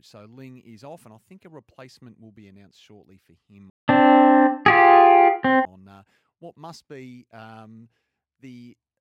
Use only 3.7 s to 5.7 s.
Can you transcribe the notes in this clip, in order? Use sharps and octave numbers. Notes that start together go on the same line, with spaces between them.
C4 D4
F4 G4 G#4
C4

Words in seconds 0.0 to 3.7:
So Ling is off, and I think a replacement will be announced shortly for him